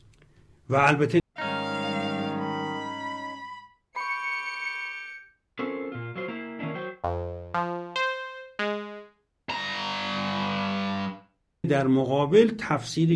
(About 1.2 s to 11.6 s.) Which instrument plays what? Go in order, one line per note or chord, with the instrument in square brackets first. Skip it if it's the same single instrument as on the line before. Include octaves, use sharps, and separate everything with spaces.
[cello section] G#2 G3 [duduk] D#3 [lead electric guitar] C#4 D#4 [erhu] F5
[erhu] B5
[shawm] G4 [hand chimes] B5 C#6 [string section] C#7
[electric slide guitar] C4 C#4 F4 A4 A#4 C5
A#2 F4
F#3 F4 C5
A#3 E4
D#3 A#3 C#4 D4 E4
F#3 C5 G5
[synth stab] F2
F3
C5
G#3
[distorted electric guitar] G2 A#5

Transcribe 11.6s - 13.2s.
در مقابل تفسیری